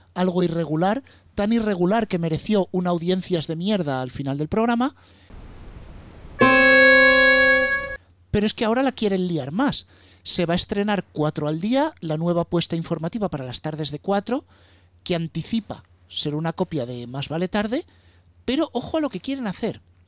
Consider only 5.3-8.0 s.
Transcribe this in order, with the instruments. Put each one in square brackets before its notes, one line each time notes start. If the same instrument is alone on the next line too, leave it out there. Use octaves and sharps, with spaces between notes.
[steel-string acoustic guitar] C4 C5 [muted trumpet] C#5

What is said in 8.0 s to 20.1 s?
pero es que ahora la quieren liar más. Se va a estrenar 4 al día, la nueva apuesta informativa para las tardes de 4, que anticipa ser una copia de Más vale tarde, pero ojo a lo que quieren hacer.